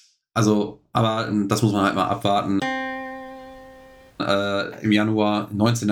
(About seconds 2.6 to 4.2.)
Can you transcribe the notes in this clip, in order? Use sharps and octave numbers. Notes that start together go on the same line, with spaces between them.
C4